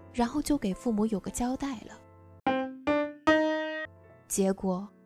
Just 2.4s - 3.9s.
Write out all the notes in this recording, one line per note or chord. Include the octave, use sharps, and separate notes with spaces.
C4
D4
D#4